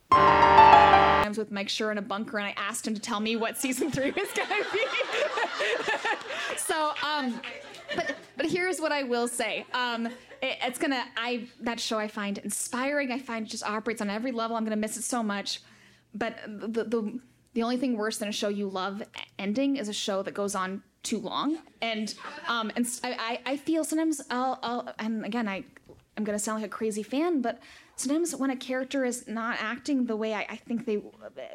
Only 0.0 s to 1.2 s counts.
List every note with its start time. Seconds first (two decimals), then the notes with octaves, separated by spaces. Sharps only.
0.12 D#2 D3 G3 C6
0.27 A#5
0.42 A#5
0.58 A5
0.73 G#5
0.93 G5